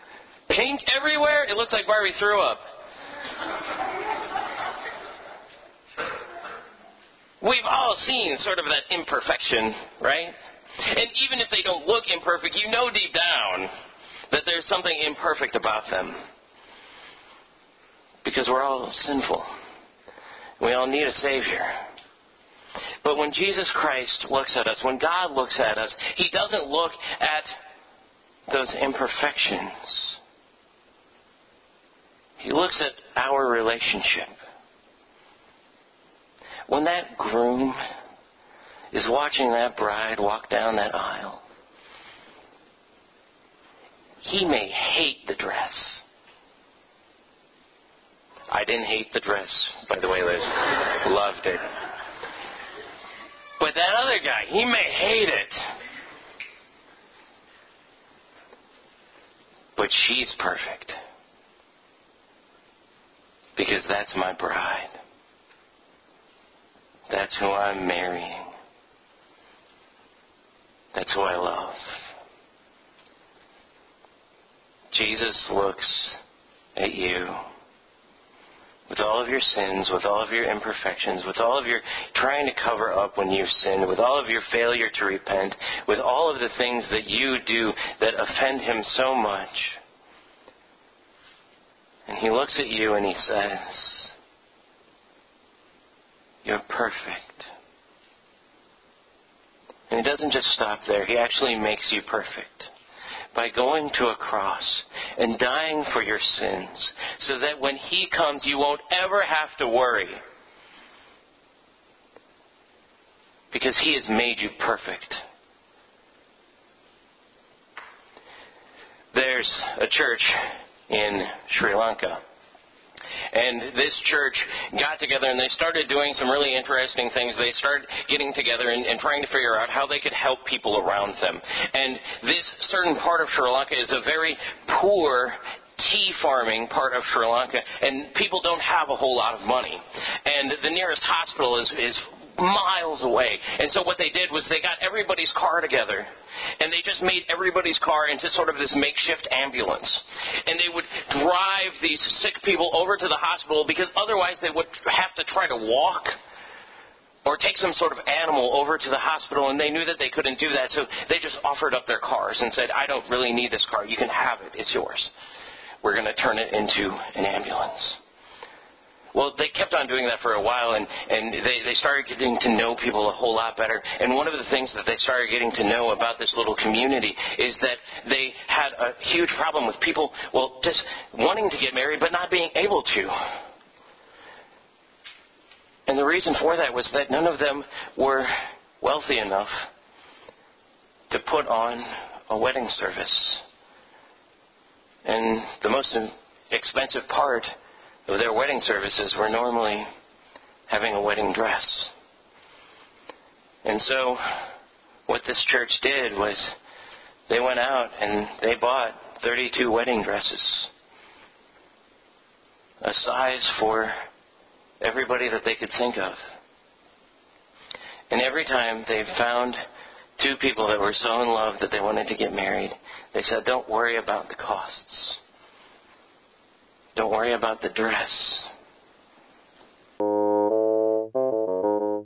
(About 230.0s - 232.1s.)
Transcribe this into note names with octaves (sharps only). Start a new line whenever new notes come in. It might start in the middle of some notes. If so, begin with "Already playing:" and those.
Already playing: G#2
A2
C3
A2
F#2
G#2
G#2